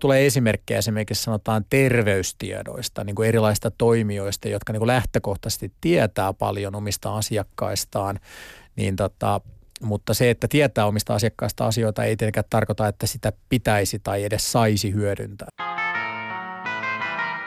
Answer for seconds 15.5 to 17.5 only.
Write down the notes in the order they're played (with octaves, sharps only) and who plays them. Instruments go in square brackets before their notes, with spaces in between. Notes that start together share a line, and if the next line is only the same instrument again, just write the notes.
[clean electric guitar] F3 G#4
A4
A2 A#4
F#3
A2 B4
C5
E3 G3 B4
A#4